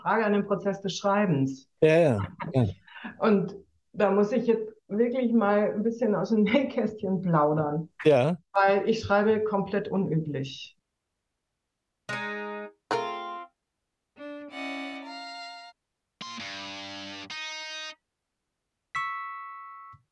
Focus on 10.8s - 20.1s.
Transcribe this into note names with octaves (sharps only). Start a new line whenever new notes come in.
G#3 D#4
A3 C4 F4 G#4 A#4
D4
C#4 E4 D5 D#5 F#5
F5 A#5
A#3 C6
G2
D#4
C#6 E6 B6